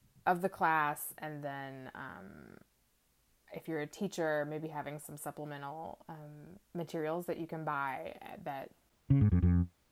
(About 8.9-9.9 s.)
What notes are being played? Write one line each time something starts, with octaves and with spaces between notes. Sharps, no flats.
C#3
G#2
F2
F2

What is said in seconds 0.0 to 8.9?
of the class, and then um, if you're a teacher, maybe having some supplemental um, materials that you can buy that